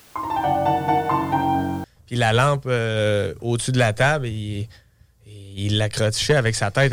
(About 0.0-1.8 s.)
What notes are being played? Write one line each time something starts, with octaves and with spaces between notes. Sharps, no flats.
C6
A#5
A5
G5
F#1 D5 F#5
D#3 F#5 A5
D#3 F#5 A5
F#1 A5 C6
F#1 G5 A#5
F#2